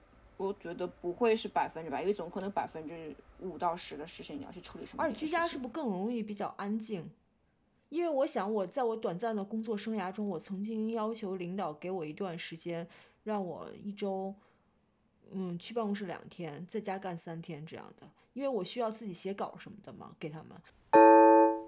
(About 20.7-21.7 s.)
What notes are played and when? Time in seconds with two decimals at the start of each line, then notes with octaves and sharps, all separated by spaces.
20.93 E4 A4 C#5 A5